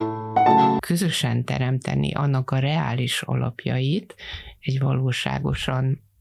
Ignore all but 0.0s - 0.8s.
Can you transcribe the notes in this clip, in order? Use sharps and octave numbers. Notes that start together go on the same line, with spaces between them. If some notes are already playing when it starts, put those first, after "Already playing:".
Already playing: A2 A3 E4
F#5
C#3 F#3 A3 E4 A5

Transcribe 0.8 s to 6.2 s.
közösen teremteni annak a reális alapjait egy valóságosan